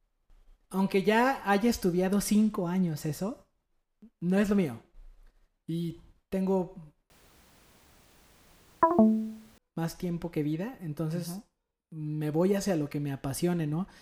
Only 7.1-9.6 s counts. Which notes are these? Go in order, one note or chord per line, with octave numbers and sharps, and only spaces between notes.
E4
F4
A3